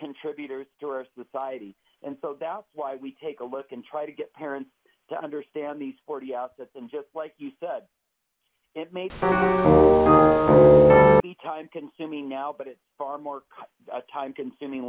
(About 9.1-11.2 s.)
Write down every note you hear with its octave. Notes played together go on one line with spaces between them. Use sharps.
F#3 G4
F#4
G4
D#2
D#3 G#4
D2
G3 A4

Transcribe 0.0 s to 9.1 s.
contributors to our society. And so that's why we take a look and try to get parents to understand these 40 assets. And just like you said, it may